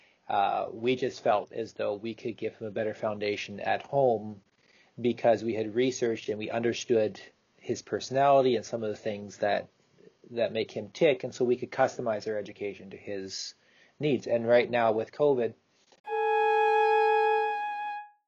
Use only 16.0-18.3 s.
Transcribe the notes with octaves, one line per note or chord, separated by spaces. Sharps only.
A4 G#5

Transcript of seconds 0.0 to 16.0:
uh, we just felt as though we could give him a better foundation at home because we had researched and we understood his personality and some of the things that that make him tick, and so we could customize our education to his needs. And right now with COVID,